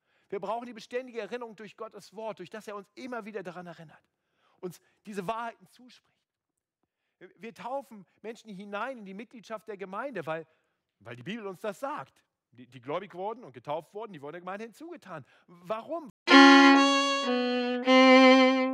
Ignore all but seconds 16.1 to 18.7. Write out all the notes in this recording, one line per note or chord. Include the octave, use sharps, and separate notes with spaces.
C#4 F4
C#5
B3
C4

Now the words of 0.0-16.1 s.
Wir brauchen die beständige Erinnerung durch Gottes Wort, durch das er uns immer wieder daran erinnert, uns diese Wahrheiten zuspricht. Wir taufen Menschen hinein in die Mitgliedschaft der Gemeinde, weil, weil die Bibel uns das sagt. Die, die gläubig wurden und getauft wurden, die wurden der Gemeinde hinzugetan. Warum?